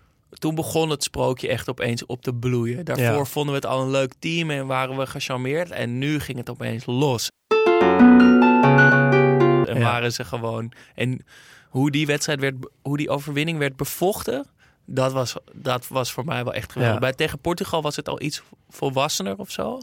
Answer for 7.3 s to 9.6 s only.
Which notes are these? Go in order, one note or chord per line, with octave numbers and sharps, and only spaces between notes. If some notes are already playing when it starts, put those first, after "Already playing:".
A4
F4
F#2
B3
F6
A5
C#3
F#6
C#3
G4
F4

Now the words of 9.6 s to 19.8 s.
En Ja. waren ze gewoon... En hoe die wedstrijd werd, hoe die overwinning werd bevochten, dat was, dat was voor mij wel echt geweldig. Ja. Bij tegen Portugal was het al iets volwassener of zo.